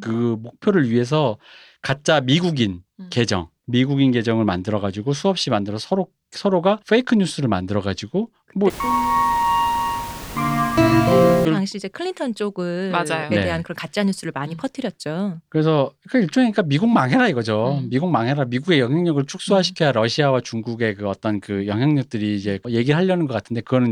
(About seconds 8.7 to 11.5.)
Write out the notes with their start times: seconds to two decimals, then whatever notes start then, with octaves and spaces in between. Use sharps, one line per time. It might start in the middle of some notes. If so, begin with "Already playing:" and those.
8.80 B3 A#5 C#6
10.36 D3 A#3 C6 D6
10.77 A#2 C#3 A#3 E4
11.07 E3 F3 G4 C5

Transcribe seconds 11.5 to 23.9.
이런- 당시 이제 클린턴 쪽을 맞아요. 네. 대한 그런 가짜 뉴스를 많이 음. 퍼뜨렸죠. 그래서 그 일종의 그러니까 미국 망해라 이거죠. 음. 미국 망해라. 미국의 영향력을 축소화시켜야 러시아와 중국의 그 어떤 그 영향력들이 이제 얘기를 하려는 것 같은데 그거는